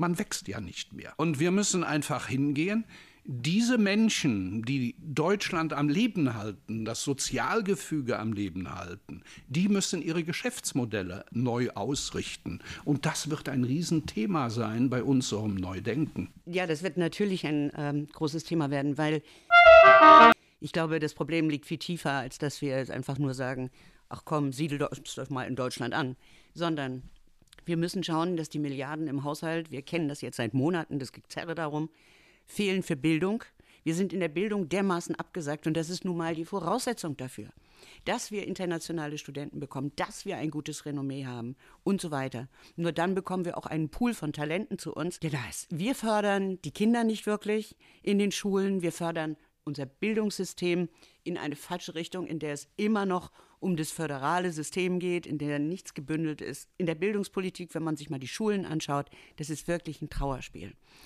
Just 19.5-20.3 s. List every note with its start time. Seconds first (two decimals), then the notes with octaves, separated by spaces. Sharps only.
19.52 F5
19.66 E5
19.84 G4
20.01 D#4
20.19 A#3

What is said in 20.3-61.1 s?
ich glaube, das Problem liegt viel tiefer, als dass wir einfach nur sagen, ach komm, siedel doch mal in Deutschland an, sondern wir müssen schauen, dass die Milliarden im Haushalt, wir kennen das jetzt seit Monaten, das Gezerre darum, fehlen für Bildung, wir sind in der Bildung dermaßen abgesagt und das ist nun mal die Voraussetzung dafür, dass wir internationale Studenten bekommen, dass wir ein gutes Renommee haben und so weiter. Nur dann bekommen wir auch einen Pool von Talenten zu uns, der da ist. Wir fördern die Kinder nicht wirklich in den Schulen, wir fördern unser Bildungssystem in eine falsche Richtung, in der es immer noch um das föderale System geht, in der nichts gebündelt ist. In der Bildungspolitik, wenn man sich mal die Schulen anschaut, das ist wirklich ein Trauerspiel.